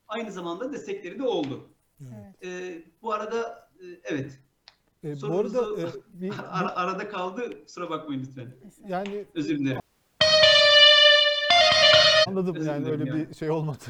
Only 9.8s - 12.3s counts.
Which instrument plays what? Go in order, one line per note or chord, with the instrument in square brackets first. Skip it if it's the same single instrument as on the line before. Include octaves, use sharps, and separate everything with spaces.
[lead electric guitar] D#5
D5
F5
D#5
D#5
D5
D#5